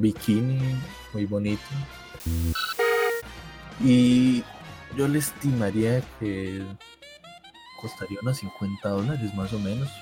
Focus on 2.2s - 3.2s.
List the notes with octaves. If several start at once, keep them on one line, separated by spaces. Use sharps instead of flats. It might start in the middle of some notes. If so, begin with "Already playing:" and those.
E2
E6 F#6
G#4 A#4 F#5